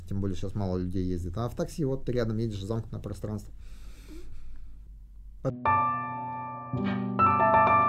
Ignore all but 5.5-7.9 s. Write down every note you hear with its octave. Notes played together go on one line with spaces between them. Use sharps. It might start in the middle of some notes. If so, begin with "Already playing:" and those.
Already playing: B2
A5 D6
B2 G3
E6
A5 D6
E5 A5
A5 D6
A5 D6